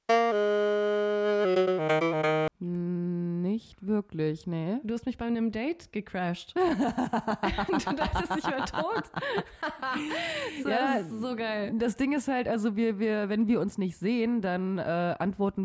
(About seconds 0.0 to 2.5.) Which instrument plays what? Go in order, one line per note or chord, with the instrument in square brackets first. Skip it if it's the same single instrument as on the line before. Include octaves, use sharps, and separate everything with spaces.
[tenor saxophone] A#3
G#3
F#3
F#3
F#3
D#3
D#3
E3
D#3
D#3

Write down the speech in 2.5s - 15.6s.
Nicht wirklich, nee. Du hast mich bei einem Date gecrashed. du dachtest, ich wäre tot. so, Ja, das ist so geil. Das Ding ist halt, also wir, wir, wenn wir uns nicht sehen, dann äh, antworten